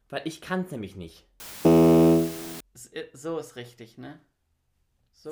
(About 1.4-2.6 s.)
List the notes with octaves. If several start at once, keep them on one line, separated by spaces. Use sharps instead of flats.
E2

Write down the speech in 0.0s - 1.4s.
Weil ich kann es nämlich nicht.